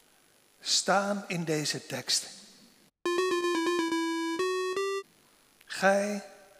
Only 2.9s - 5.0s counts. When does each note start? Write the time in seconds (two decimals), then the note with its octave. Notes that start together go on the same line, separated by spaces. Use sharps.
3.06 F4
3.18 F#4
3.31 F4
3.43 F4
3.55 E4
3.67 F4
3.79 E4
3.92 E4
4.39 F#4
4.77 G4